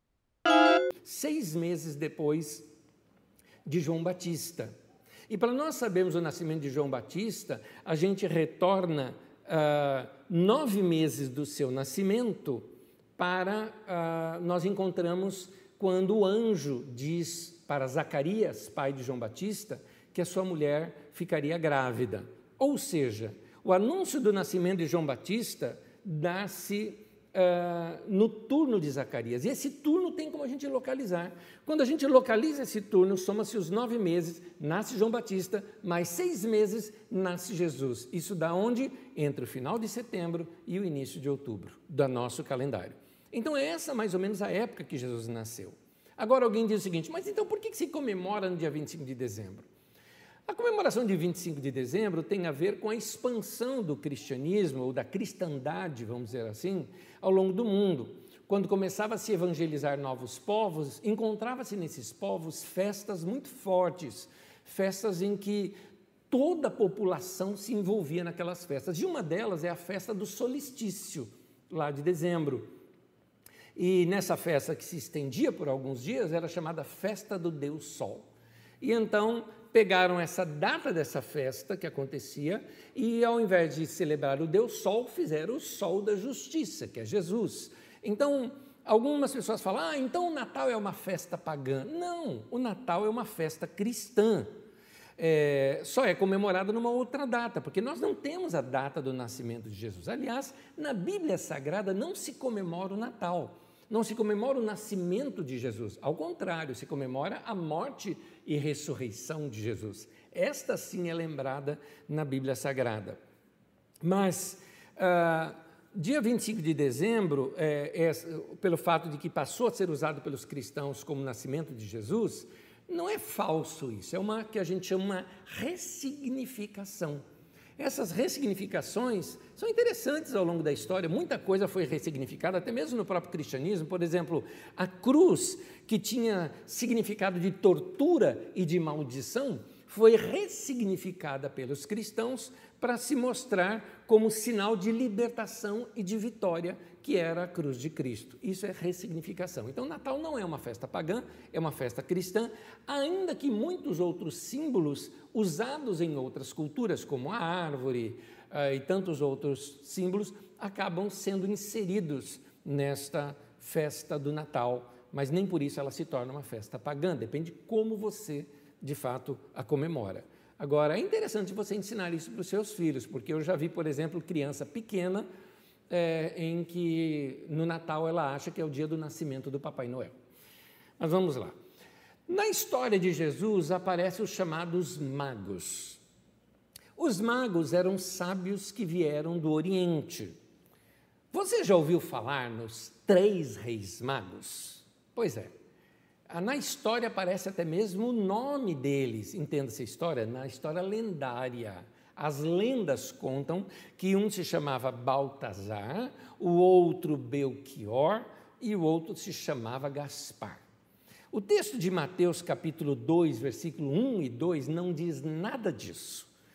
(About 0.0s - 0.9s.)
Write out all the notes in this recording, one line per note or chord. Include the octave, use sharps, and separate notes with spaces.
D#4 E4 C5 F5 G#5
F#4 C5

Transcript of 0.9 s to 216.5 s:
seis meses depois de João Batista. E para nós sabermos o nascimento de João Batista, a gente retorna uh, nove meses do seu nascimento para uh, nós encontramos quando o anjo diz para Zacarias, pai de João Batista, que a sua mulher ficaria grávida. Ou seja, o anúncio do nascimento de João Batista dá-se uh, no turno de Zacarias. E esse turno tem como a gente localizar. Quando a gente localiza esse turno, soma-se os nove meses, nasce João Batista, mais seis meses, nasce Jesus. Isso dá onde? Entre o final de setembro e o início de outubro, do nosso calendário. Então, é essa mais ou menos a época que Jesus nasceu. Agora, alguém diz o seguinte: mas então por que se comemora no dia 25 de dezembro? A comemoração de 25 de dezembro tem a ver com a expansão do cristianismo, ou da cristandade, vamos dizer assim, ao longo do mundo. Quando começava a se evangelizar novos povos, encontrava-se nesses povos festas muito fortes, festas em que toda a população se envolvia naquelas festas. E uma delas é a festa do solstício, lá de dezembro. E nessa festa que se estendia por alguns dias era chamada Festa do Deus Sol. E então pegaram essa data dessa festa que acontecia e, ao invés de celebrar o Deus Sol, fizeram o Sol da Justiça, que é Jesus. Então, algumas pessoas falam, ah, então o Natal é uma festa pagã. Não, o Natal é uma festa cristã. É, só é comemorado numa outra data, porque nós não temos a data do nascimento de Jesus. Aliás, na Bíblia Sagrada não se comemora o Natal não se comemora o nascimento de Jesus, ao contrário, se comemora a morte e ressurreição de Jesus. Esta sim é lembrada na Bíblia Sagrada. Mas, ah, dia 25 de dezembro, é, é, pelo fato de que passou a ser usado pelos cristãos como nascimento de Jesus, não é falso isso, é uma que a gente chama ressignificação. Essas ressignificações são interessantes ao longo da história, muita coisa foi ressignificada, até mesmo no próprio cristianismo. Por exemplo, a cruz, que tinha significado de tortura e de maldição, foi ressignificada pelos cristãos para se mostrar como sinal de libertação e de vitória, que era a cruz de Cristo. Isso é ressignificação. Então, Natal não é uma festa pagã, é uma festa cristã, ainda que muitos outros símbolos usados em outras culturas, como a árvore uh, e tantos outros símbolos, acabam sendo inseridos nesta festa do Natal, mas nem por isso ela se torna uma festa pagã, depende como você de fato a comemora. Agora, é interessante você ensinar isso para os seus filhos, porque eu já vi, por exemplo, criança pequena é, em que no Natal ela acha que é o dia do nascimento do Papai Noel. Mas vamos lá. Na história de Jesus aparecem os chamados magos. Os magos eram sábios que vieram do Oriente. Você já ouviu falar nos três reis magos? Pois é, na história aparece até mesmo o nome deles, entenda-se a história, na história lendária. As lendas contam que um se chamava Baltazar, o outro Belchior e o outro se chamava Gaspar. O texto de Mateus, capítulo 2, versículo 1 e 2, não diz nada disso.